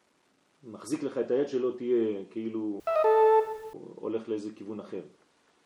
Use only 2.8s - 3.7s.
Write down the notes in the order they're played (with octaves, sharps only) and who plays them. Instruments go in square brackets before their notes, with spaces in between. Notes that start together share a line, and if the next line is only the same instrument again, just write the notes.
[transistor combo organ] E5
D#5
A4